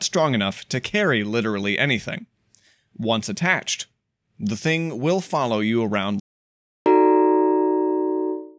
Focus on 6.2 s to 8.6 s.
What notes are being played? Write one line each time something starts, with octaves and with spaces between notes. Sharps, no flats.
D#4 F#4 A4 D5 A#5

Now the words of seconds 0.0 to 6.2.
strong enough to carry literally anything. Once attached, the thing will follow you around